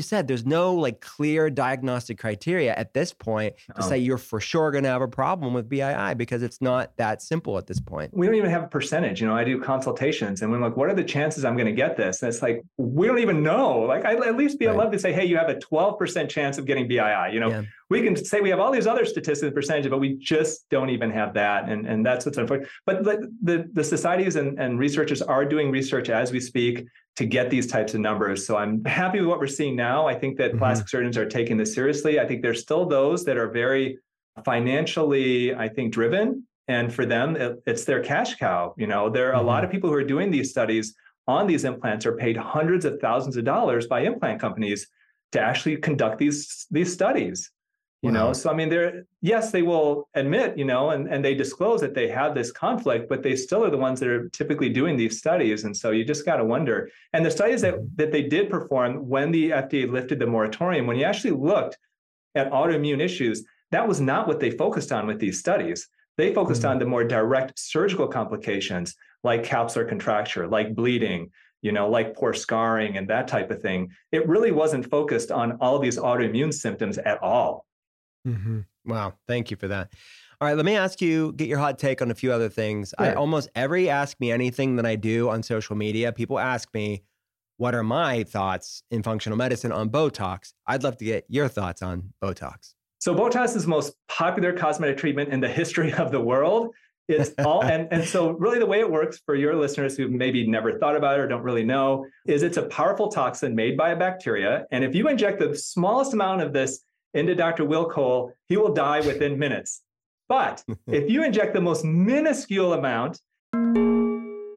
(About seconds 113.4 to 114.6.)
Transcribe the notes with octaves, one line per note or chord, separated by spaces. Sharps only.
A#3
A#3
G#4